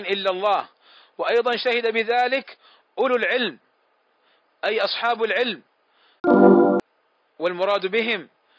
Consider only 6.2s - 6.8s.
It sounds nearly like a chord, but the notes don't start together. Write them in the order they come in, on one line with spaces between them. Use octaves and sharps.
F4 D4 B3 G3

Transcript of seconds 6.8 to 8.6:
والمراد بهم